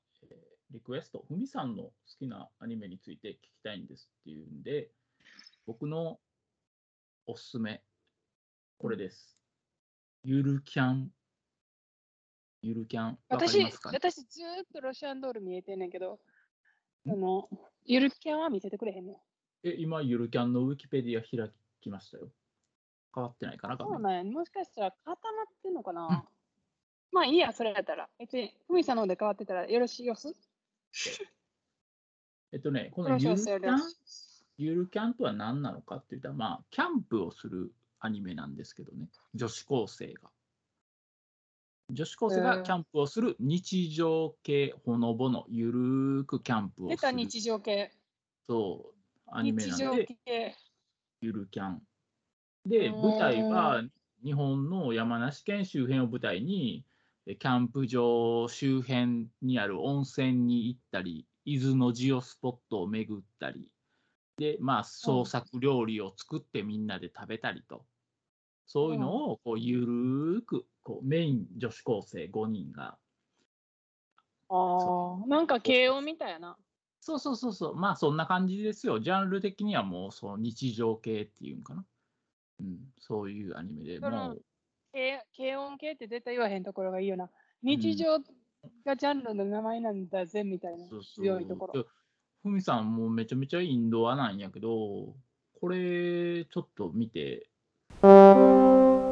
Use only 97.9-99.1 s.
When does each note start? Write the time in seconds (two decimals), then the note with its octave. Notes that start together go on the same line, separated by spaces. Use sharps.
98.04 G3
98.35 C4